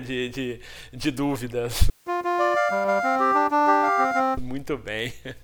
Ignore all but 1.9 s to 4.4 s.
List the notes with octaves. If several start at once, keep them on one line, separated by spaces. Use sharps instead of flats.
F4
F4
D5
F5
G3
F5
C4
G4
D4
D4
G4
F5
C4
C4